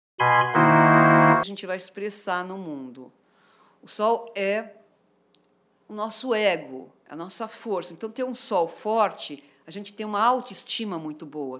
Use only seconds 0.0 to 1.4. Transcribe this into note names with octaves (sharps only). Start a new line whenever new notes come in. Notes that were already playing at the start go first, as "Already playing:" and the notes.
B2 G#5 B5 C6
D#3 A#3 D#4 E4 F#4 C5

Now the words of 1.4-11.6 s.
gente vai expressar no mundo. O Sol é o nosso ego, a nossa força. Então, ter um Sol forte, a gente tem uma autoestima muito boa,